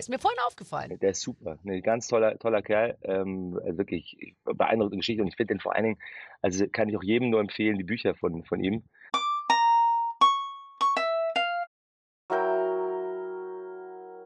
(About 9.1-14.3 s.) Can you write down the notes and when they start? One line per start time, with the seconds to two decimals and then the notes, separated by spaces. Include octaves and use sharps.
9.14 D6
9.50 A#5
10.21 C#6
10.81 C#6
10.97 E5
11.36 F5
12.30 F#3 E4 A#4 G5